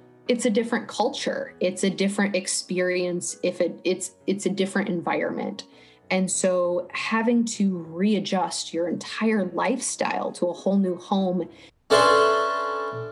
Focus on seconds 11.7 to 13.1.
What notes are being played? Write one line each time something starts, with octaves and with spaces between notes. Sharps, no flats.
C#4 D4 A4 B4 E5 C6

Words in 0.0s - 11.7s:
it's a different culture. It's a different experience. If it, it's it's a different environment. And so having to readjust your entire lifestyle to a whole new home